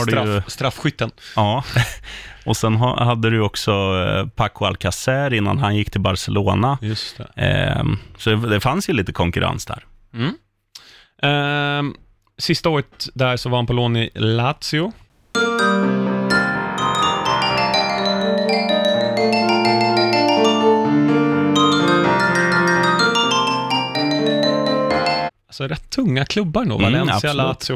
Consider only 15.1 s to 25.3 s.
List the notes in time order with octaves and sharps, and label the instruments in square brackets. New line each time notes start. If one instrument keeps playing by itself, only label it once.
[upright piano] A#3 [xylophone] D6 F6
[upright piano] G3 [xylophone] D#6 G6
[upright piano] C3
C3
[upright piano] D#2 [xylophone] F6 A6
[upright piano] F1
[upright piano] F1 [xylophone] C6 D#6
[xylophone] D#6
[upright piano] D#2 [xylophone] A#5 D6
[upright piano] C2 [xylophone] A5 C6
[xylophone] G5 A#5
[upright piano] C2
[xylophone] F5 A5
[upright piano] C2 [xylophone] D#5 G5
[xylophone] F5
[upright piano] G3 [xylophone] D5
[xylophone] D#5
[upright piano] A3 [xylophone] D5
[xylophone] D#5
[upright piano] A3 [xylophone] G5
[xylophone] F5
[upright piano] D#4 [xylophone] D5
[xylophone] D5
[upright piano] A#2
[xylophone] D#5
[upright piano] A3 [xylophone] F5
[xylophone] F5 A5
[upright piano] F4
[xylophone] G5 A#5
[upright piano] A#2 [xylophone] F5 A5
[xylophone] F5 A5
[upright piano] F4
[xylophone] D#5 G5
[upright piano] D4 [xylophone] F5 A5
[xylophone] G5 A#5
[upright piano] A3
[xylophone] A#5 D6
[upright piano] A4
D3
A#3
G2
[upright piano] A#3 [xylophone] C6 D#6
[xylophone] D6 F6
[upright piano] F3
[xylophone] D#6 G6
[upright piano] C2
[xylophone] F6 A6
[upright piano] F3
[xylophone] G6 A#6
[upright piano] F3 [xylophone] F6 A6
[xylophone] G6 A#6
[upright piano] C2
[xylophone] D#6 G6
[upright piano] A#3 [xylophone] D6 F6
[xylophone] A#5 D6
[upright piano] C3
[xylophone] A5 C6
[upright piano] C3 [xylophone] A5 C6
[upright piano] C3 [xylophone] G5 A#5
[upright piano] D3 [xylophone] D#5 G5
[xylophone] D#5
[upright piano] A3
[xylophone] D5
[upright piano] C4 [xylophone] D#5
[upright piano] C4 [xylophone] D#5
[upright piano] D#2 [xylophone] F5
[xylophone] F5 A5